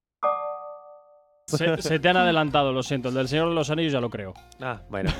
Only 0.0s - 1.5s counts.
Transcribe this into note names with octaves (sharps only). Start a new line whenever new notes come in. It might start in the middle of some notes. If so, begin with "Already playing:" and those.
D5 F#5 A5 D6 D#6